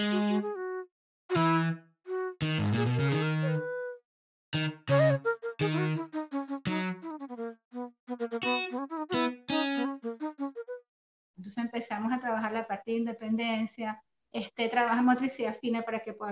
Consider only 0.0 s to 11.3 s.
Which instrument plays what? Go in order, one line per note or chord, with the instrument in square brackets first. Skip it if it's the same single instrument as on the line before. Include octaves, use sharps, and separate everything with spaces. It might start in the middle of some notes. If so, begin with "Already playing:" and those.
Already playing: [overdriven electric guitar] G#3
[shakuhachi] F#4
F#4
G#4
F#4
F#4
[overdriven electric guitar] E3 [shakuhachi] E4
[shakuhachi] F#4
[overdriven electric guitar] D#3
G#2
[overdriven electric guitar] A#2 [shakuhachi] G#4
[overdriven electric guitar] B2
[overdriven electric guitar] C#3 [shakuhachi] A#4
[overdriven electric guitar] D#3 [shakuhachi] G#4
[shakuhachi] A#4
C#5
B4
[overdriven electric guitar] D#3
[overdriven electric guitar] C#3 [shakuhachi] C#5
[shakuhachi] D#5
C#5
A#4
A#4
[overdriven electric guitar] D#3 [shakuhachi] G#4
[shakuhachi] E4
F#4
E4
D#4
C#4
C#4
[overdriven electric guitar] F#3 [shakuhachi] D#4
[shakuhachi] E4
D#4
C#4
B3
A#3
B3
B3
A#3
A#3
[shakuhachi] B3 [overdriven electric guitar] F#4
[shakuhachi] B3
C#4
E4
D#4
F#4
[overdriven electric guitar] B3 [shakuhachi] E4
[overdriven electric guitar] C#4 [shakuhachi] D#4
[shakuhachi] B3
C#4
A#3
D#4
C#4
A#4
B4